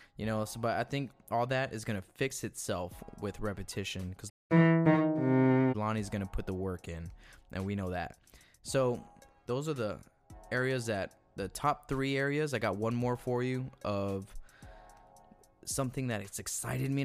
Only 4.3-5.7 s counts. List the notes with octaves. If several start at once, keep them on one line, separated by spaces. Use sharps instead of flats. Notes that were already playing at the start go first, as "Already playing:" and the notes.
E3
D#3
C3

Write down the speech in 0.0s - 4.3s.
you know so but I think all that is gonna fix itself with repetition because